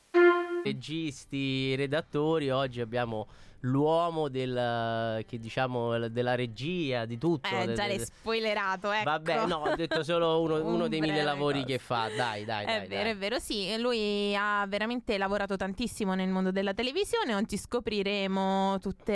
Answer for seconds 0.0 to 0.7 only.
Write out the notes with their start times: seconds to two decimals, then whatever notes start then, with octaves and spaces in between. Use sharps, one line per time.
0.14 F4